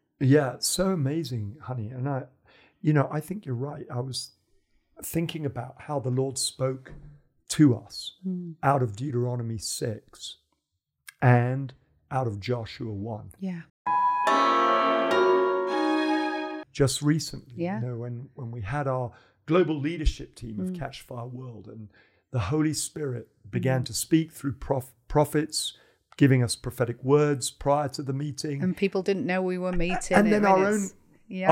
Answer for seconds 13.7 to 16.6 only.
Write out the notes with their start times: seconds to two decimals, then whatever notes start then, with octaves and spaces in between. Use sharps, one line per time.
13.87 G#5 B5
14.27 F3 A3 A#3 C#4 G4
15.11 F#4 A#4 C#5 B5
15.70 D#4 G#5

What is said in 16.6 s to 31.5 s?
just recently. Yeah. You know, when, when we had our global leadership team of mm. Catch Fire World and the Holy Spirit began mm-hmm. to speak through prof- prophets, giving us prophetic words prior to the meeting. And people didn't know we were meeting. and then our own yeah.